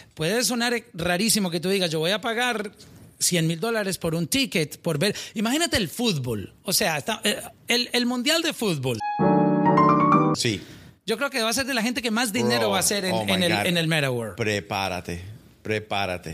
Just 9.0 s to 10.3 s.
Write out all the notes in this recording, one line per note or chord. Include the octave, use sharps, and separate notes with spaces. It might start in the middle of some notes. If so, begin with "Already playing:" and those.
Already playing: G#5
D#3 F#3 A3 D4
D#3 F#3 A3 D4 A#5
C6
D6
C#6
D#3 G3 B3 D6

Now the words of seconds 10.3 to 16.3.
Sí. Yo creo que va a ser de la gente que más dinero Bro, va a hacer en, oh en el, en el Metaverse. Prepárate, prepárate.